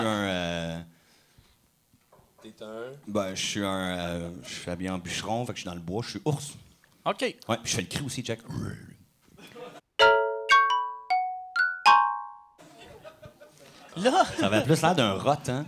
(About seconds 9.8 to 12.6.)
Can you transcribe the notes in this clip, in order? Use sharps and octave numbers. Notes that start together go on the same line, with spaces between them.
A4 C#5 E5 A#5 F6
C#6 G6 C#7 F7
B5
F#5
F6 F#6
G#5 A#5 C6 C#6 G6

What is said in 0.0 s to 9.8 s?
un. euh, T'es un? ben, je suis un. euh, je suis habillé en bûcheron, fait que je suis dans le bois. Je suis ours. OK. Ouais, puis je fais le cri aussi, check.